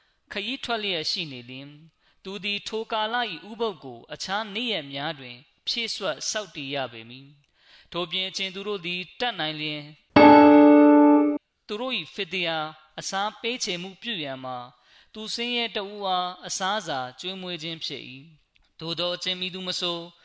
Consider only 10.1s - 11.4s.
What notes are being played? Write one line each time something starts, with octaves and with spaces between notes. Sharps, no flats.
D4 G#4 A4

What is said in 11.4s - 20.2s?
သူတို့၏ဖစ်တရားအစားပေးချေမှုပြုရန်မှာသူစင်းရဲ့တဦးအားအစားစာကျွေးမွေးခြင်းဖြစ်၏သို့သောအချင်းမိသူမဆို